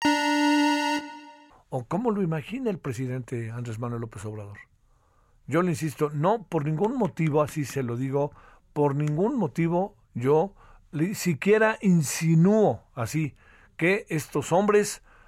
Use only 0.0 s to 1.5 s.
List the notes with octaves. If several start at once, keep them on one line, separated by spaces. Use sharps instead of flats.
D4 A#5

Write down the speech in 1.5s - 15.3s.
o cómo lo imagina el presidente Andrés Manuel López Obrador. Yo le insisto, no por ningún motivo, así se lo digo, por ningún motivo yo siquiera insinúo así que estos hombres